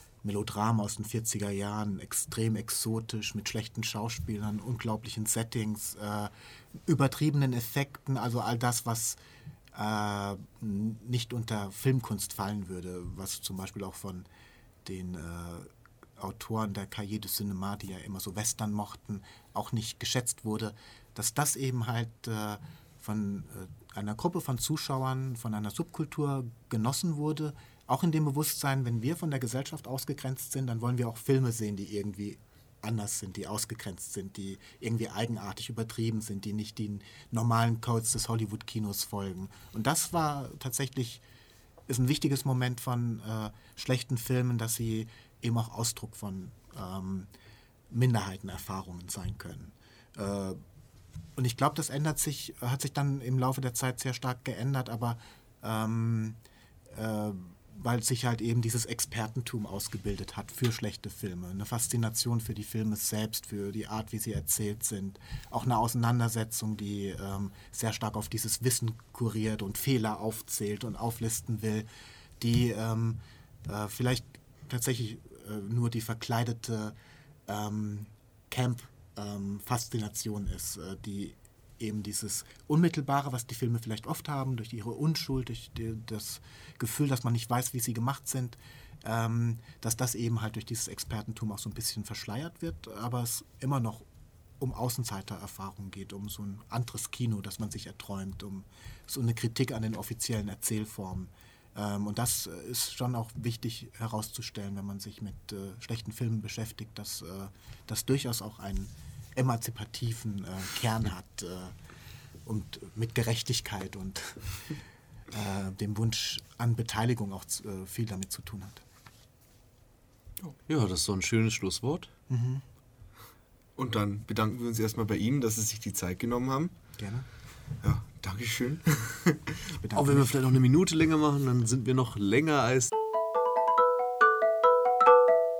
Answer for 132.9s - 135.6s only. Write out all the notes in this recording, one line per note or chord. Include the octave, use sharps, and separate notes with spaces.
A4 A5
E5 B5
B4 A5 D6
B5
E5 A5
B5
B4 B5 E6
F#5
A4 D6 F#6
E5
B4 B5 E6
F#5
E6
B4 A5 D6
E5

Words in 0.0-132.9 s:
Melodrama aus den 40er Jahren, extrem exotisch, mit schlechten Schauspielern, unglaublichen Settings, äh, übertriebenen Effekten, also all das, was äh, nicht unter Filmkunst fallen würde, was zum Beispiel auch von den äh, Autoren der Cahiers du Cinema, die ja immer so Western mochten, auch nicht geschätzt wurde, dass das eben halt äh, von äh, einer Gruppe von Zuschauern, von einer Subkultur genossen wurde, auch in dem Bewusstsein, wenn wir von der Gesellschaft ausgegrenzt sind, dann wollen wir auch Filme sehen, die irgendwie anders sind, die ausgegrenzt sind, die irgendwie eigenartig übertrieben sind, die nicht den normalen Codes des Hollywood-Kinos folgen. Und das war tatsächlich, ist ein wichtiges Moment von äh, schlechten Filmen, dass sie eben auch Ausdruck von ähm, Minderheitenerfahrungen sein können. Äh, und ich glaube, das ändert sich, hat sich dann im Laufe der Zeit sehr stark geändert, aber ähm, äh, weil sich halt eben dieses Expertentum ausgebildet hat für schlechte Filme. Eine Faszination für die Filme selbst, für die Art, wie sie erzählt sind. Auch eine Auseinandersetzung, die ähm, sehr stark auf dieses Wissen kuriert und Fehler aufzählt und auflisten will, die ähm, äh, vielleicht tatsächlich äh, nur die verkleidete ähm, Camp-Faszination ist, äh, die eben dieses Unmittelbare, was die Filme vielleicht oft haben, durch ihre Unschuld, durch die, das Gefühl, dass man nicht weiß, wie sie gemacht sind, ähm, dass das eben halt durch dieses Expertentum auch so ein bisschen verschleiert wird, aber es immer noch um Außenseitererfahrung geht, um so ein anderes Kino, das man sich erträumt, um so eine Kritik an den offiziellen Erzählformen. Ähm, und das ist schon auch wichtig herauszustellen, wenn man sich mit äh, schlechten Filmen beschäftigt, dass äh, das durchaus auch einen emanzipativen äh, Kern hat äh, und mit Gerechtigkeit und äh, dem Wunsch an Beteiligung auch äh, viel damit zu tun hat. Ja, das ist so ein schönes Schlusswort. Mhm. Und dann bedanken wir uns erstmal bei Ihnen, dass Sie sich die Zeit genommen haben. Gerne. Ja, Dankeschön. Auch wenn wir vielleicht noch eine Minute länger machen, dann sind wir noch länger als